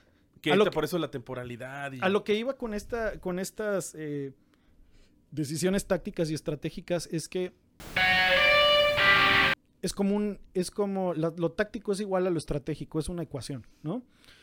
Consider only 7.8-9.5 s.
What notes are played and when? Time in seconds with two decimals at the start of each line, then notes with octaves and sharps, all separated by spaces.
7.97 C#5 F#5
8.37 D5
8.98 C#4 G4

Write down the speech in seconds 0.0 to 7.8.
Que por eso la temporalidad. A lo que iba con, esta, con estas eh, decisiones tácticas y estratégicas es que